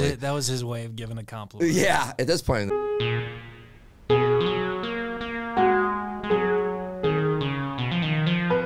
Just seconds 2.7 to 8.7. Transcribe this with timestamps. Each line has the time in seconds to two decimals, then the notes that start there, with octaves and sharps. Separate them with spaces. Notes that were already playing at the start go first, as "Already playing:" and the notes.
Already playing: G#4
3.00 A#2
4.09 B2 G#4
4.40 F3
4.46 F#3
4.83 A#3
5.21 A#3
5.57 G#3 F#4
6.24 G#3
6.30 F#3 G#4
7.03 D#3 G#4
7.41 C#3
7.78 B2
7.92 F3
8.02 D#3
8.26 F3
8.50 B4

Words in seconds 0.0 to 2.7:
really it. That was his way of giving a compliment. Yeah. At this point,